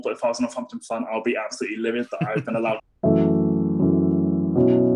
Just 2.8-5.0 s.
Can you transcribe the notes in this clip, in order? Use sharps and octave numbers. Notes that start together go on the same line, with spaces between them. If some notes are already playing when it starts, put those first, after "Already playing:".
F#2 E3 A3 E5
F#2 E3 A3
B2 F#3 C#4 E4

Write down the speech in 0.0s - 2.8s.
But if I was a Northampton fan, I'll be absolutely livid that I've been allowed